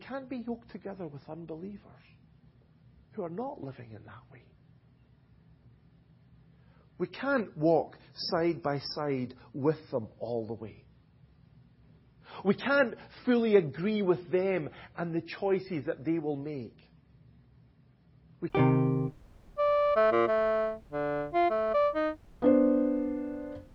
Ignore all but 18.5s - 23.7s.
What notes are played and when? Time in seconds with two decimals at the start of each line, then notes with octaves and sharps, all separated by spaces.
18.55 C3 D#3 G4
19.58 D5
19.96 A3
20.12 A#2
20.28 A3
20.92 D3
21.34 F4
21.50 A3
21.74 D5
21.95 D#4
22.42 B3 D4 C5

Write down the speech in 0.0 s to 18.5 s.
can't be yoked together with unbelievers who are not living in that way. We can't walk side by side with them all the way. We can't fully agree with them and the choices that they will make. We